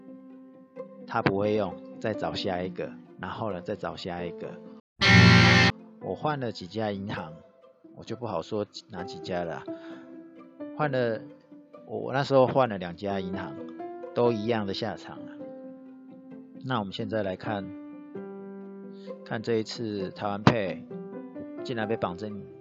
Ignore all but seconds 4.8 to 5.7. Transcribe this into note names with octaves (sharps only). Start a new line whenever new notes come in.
F#2 A#2 F3 G3 C4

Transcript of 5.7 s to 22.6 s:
我换了几家银行，我就不好说哪几家了，换了。我那时候换了两家银行，都一样的下场啊。那我们现在来看，看这一次台湾配竟然被绑定